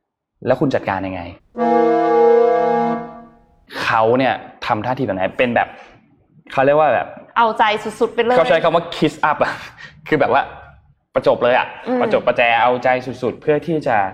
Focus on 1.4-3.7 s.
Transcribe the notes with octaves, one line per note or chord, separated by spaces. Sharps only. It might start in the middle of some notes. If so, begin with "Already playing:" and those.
E3 A#3